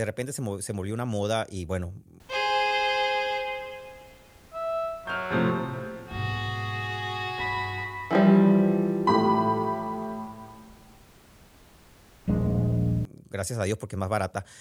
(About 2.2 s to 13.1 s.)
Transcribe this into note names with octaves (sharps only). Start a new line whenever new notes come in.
G#4 C5
E5
F#3 F6 G6
A2 C3 F3
G#2 B2 F#4 G#4
G2 B5
E3 F3 G3
A2 G4 B5
D#1 A#1 G#3 D4